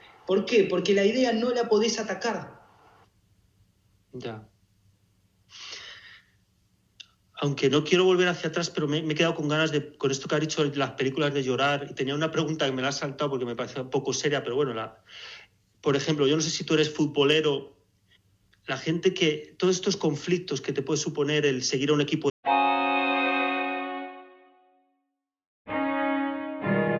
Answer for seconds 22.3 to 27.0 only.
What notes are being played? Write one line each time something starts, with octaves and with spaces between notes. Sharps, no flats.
C#4 F#4 C5 F5 G#5 A#5 D#6
C#4 D#4
B2 D#3 G3 G#3 F4 G#4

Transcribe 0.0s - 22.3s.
¿Por qué? Porque la idea no la podés atacar. Ya. Aunque no quiero volver hacia atrás, pero me, he quedado con ganas de, con esto que ha dicho las películas de llorar, y tenía una pregunta que me la ha saltado porque me parece un poco seria, pero bueno, la, por ejemplo, yo no sé si tú eres futbolero, la gente que, todos estos conflictos que te puede suponer el seguir a un equipo